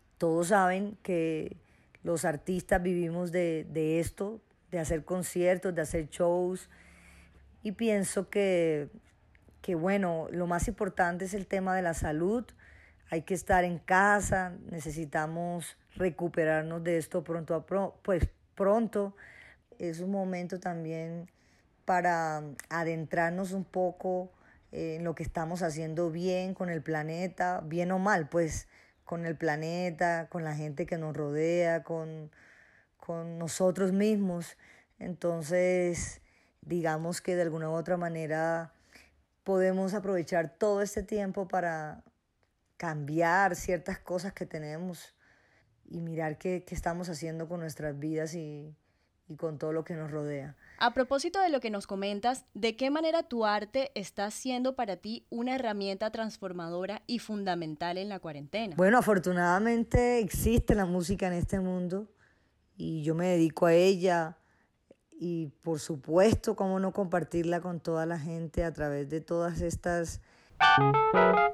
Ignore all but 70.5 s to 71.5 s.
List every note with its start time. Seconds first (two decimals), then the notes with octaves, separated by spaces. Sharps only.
70.61 F#5 G5 A5 D6 F#6 G6
70.78 C#3 G#4
70.94 A4
71.14 F#3 G#4 A#4 B4 E5
71.33 G#4 F5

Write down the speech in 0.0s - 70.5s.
todos saben que los artistas vivimos de, de esto, de hacer conciertos, de hacer shows. Y pienso que, que, bueno, lo más importante es el tema de la salud. Hay que estar en casa, necesitamos recuperarnos de esto pronto a pues pronto. Es un momento también para adentrarnos un poco en lo que estamos haciendo bien con el planeta, bien o mal, pues con el planeta, con la gente que nos rodea, con, con nosotros mismos. Entonces, digamos que de alguna u otra manera podemos aprovechar todo este tiempo para cambiar ciertas cosas que tenemos y mirar qué, qué estamos haciendo con nuestras vidas y, y con todo lo que nos rodea. A propósito de lo que nos comentas, ¿de qué manera tu arte está siendo para ti una herramienta transformadora y fundamental en la cuarentena? Bueno, afortunadamente existe la música en este mundo y yo me dedico a ella y por supuesto, cómo no compartirla con toda la gente a través de todas estas